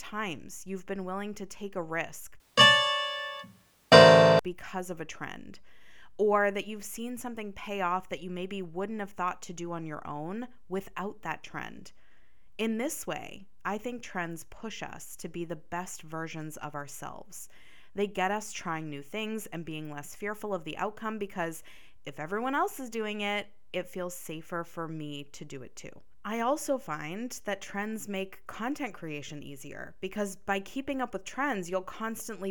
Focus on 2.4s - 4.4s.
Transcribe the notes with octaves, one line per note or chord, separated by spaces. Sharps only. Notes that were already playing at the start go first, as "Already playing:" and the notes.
C#5 D5 A5
A1 D3 A3 A#4 C5